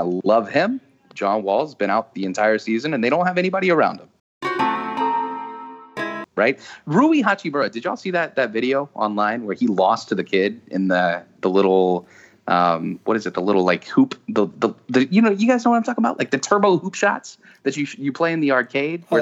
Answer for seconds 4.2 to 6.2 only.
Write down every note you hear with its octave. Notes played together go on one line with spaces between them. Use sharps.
F4 F#4 C5
F#3 A3 C4 E4 A5 D6
C4 A4 A#5
G#3 E4 A#4